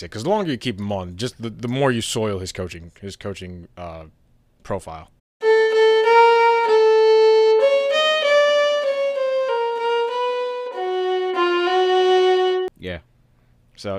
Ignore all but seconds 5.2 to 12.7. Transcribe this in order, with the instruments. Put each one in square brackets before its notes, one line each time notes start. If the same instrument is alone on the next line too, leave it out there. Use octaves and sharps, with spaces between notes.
[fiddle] A4
A4
A#4
A4
C#5
D#5
D5
C#5
C5
A#4
A#4
B4
F#4
F4
F#4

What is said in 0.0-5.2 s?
sake, because the longer you keep him on, just the, the more you soil his coaching his coaching uh, profile.